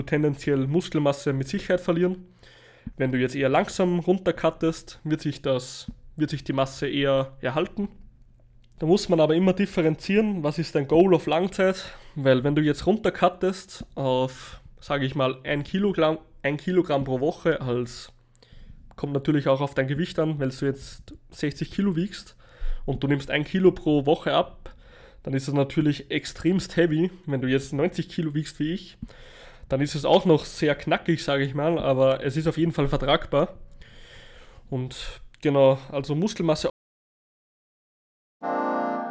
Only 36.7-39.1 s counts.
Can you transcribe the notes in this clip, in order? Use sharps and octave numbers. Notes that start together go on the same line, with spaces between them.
F3 G#3 A#3 C4 D4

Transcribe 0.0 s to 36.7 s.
du tendenziell Muskelmasse mit Sicherheit verlieren. Wenn du jetzt eher langsam runtercuttest, wird sich, das, wird sich die Masse eher erhalten. Da muss man aber immer differenzieren, was ist dein Goal auf Langzeit, weil wenn du jetzt runtercuttest auf, sage ich mal, ein Kilogramm, ein Kilogramm pro Woche als, kommt natürlich auch auf dein Gewicht an, weil du jetzt 60 Kilo wiegst und du nimmst ein Kilo pro Woche ab, dann ist es natürlich extremst heavy. Wenn du jetzt 90 Kilo wiegst wie ich, dann ist es auch noch sehr knackig, sage ich mal, aber es ist auf jeden Fall vertragbar. Und genau, also Muskelmasse